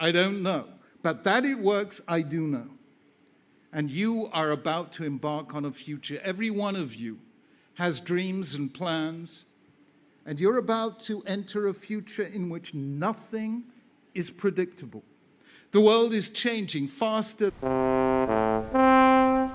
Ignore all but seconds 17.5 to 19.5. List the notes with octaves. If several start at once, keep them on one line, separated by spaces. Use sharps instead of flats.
C3
A2
C4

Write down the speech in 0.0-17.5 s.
I don't know. But that it works, I do know. And you are about to embark on a future. Every one of you has dreams and plans. And you're about to enter a future in which nothing is predictable. The world is changing faster